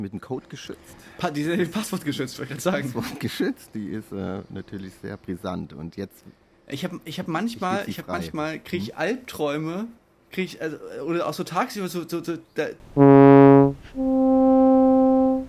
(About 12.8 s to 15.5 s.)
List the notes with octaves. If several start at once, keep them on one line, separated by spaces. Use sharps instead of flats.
C#3
C4